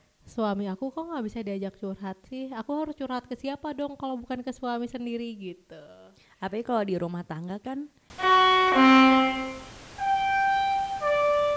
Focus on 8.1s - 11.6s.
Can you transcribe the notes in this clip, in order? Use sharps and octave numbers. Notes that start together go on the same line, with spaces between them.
F#4
C4
G5
D5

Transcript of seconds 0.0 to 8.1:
suami aku kok nggak bisa diajak curhat sih? Aku harus curhat ke siapa dong kalau bukan ke suami sendiri gitu. Apalagi kalau di rumah tangga kan